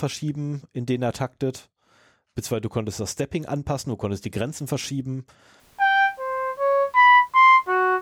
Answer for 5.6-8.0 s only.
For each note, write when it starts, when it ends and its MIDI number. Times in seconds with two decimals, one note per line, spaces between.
5.80 6.09 79
6.19 6.51 72
6.59 6.84 73
6.95 7.20 83
7.34 7.57 84
7.68 7.96 66